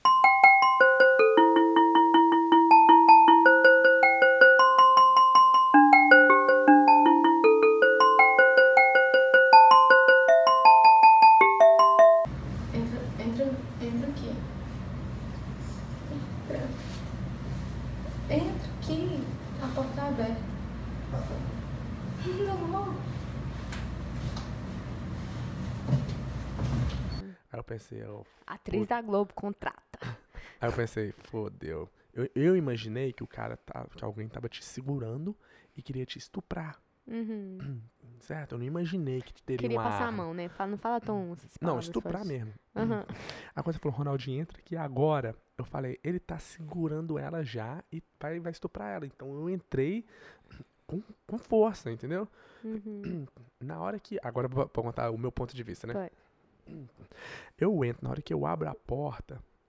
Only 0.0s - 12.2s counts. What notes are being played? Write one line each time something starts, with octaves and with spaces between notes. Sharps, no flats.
C6
G5
G5
C6
C5
C5
A4
E4
E4
E4
E4
E4
E4
E4
A5
E4
A5
E4
C5
C5
C5
G5
C5
C5
C6
C6
C6
C6
C6
C6
D4
G5
C5
G4
C5
D4
A5
E4
E4
A4
A4
C5
C6
G5
C5
C5
G5
C5
C5
C5
A5
C6
C5
C5
E5
C6
A5
A5
A5
A5
G4
E5
C6
E5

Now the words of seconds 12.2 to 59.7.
entra, entra, entra aqui. Entra. Entra aqui. A porta tá aberta. Não, Aí eu pensei, eu... Atriz da Globo, contrata. Aí eu pensei, fodeu. Eu, eu imaginei que o cara tava, que alguém tava te segurando e queria te estuprar. Uhum. Certo? Eu não imaginei que teria Queria uma passar a arma. mão, né? Fala, não fala tão Não, estuprar fortes. mesmo. Aham. Aí quando você falou, Ronaldinho, entra aqui agora. Eu falei, ele tá segurando ela já e vai, vai estuprar ela. Então eu entrei com, com força, entendeu? Uhum. Na hora que. Agora vou contar o meu ponto de vista, né? Vai. Eu entro, na hora que eu abro a porta,